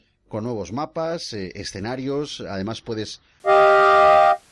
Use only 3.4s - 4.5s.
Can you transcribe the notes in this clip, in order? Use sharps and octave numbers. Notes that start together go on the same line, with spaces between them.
G4 D#5 F5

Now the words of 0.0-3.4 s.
con nuevos mapas, eh, escenarios, además puedes